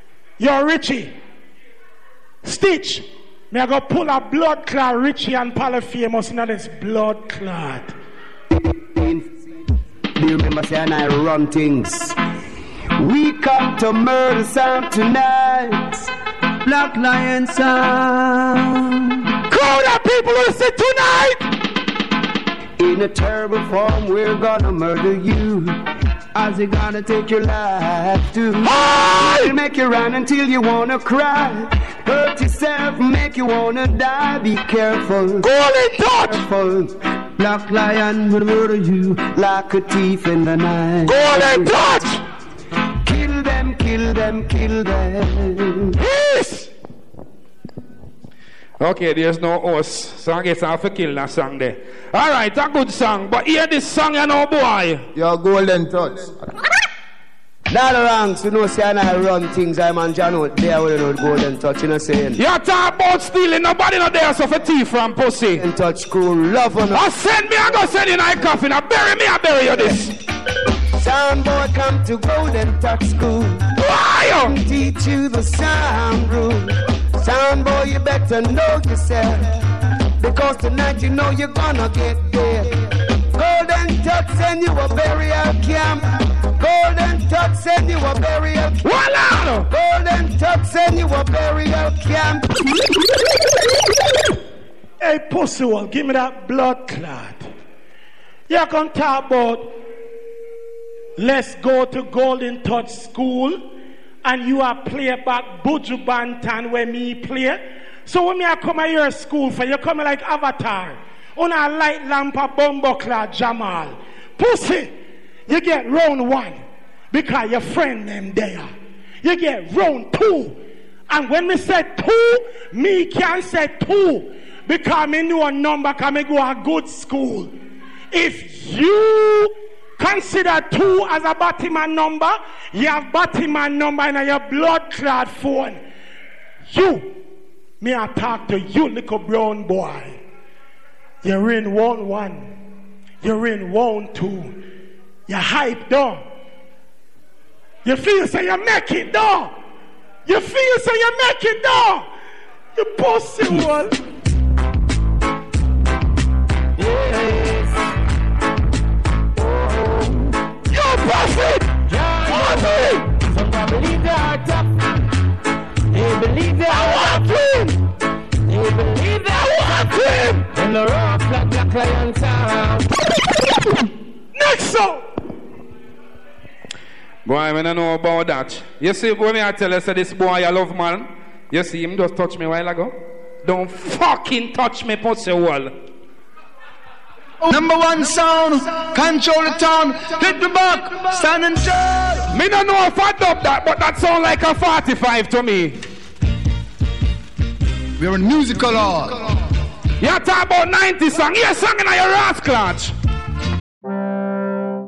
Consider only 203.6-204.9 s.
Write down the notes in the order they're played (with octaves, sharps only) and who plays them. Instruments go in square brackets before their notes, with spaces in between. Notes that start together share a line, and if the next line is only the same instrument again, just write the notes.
[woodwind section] C3 G3